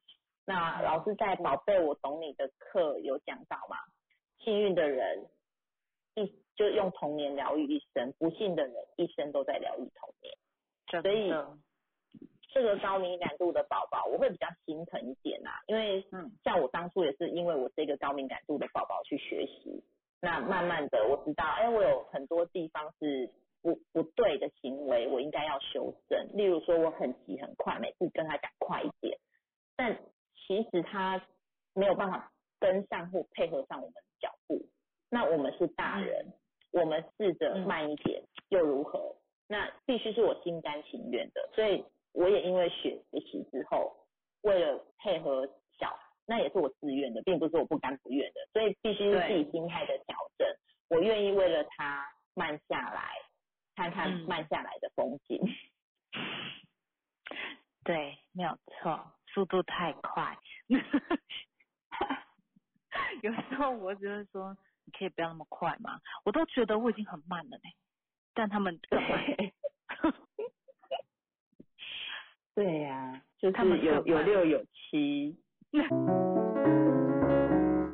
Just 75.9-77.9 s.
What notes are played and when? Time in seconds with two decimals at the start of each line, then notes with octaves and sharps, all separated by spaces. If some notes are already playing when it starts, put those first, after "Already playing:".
Already playing: C3 E4
76.07 F#3
76.36 A3
76.55 C#4
76.65 C#3 D#4
76.86 C4
76.94 E3
77.08 C#4
77.22 C#2
77.29 C#4
77.47 C#4
77.51 F#3 D#4